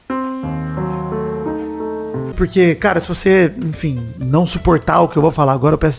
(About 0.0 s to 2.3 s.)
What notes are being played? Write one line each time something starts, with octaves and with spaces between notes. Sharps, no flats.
C4
D#2
F#3
A3
D#4
A3
C3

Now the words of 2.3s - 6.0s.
Porque, cara, se você, enfim, não suportar o que eu vou falar agora, eu peço